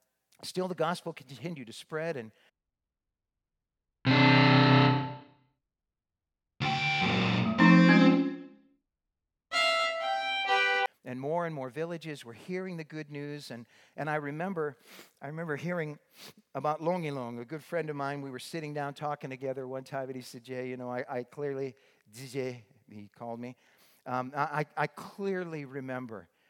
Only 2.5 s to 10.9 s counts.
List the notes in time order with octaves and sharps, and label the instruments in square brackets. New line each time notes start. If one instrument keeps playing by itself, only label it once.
[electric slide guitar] C3 D4
[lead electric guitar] D2 G5
F#2 A#2
[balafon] A3
[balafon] F3 D#4 C#6 [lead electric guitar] C4
[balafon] G#3 C#4 F4
[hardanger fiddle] E5 F5
G5
G4 B4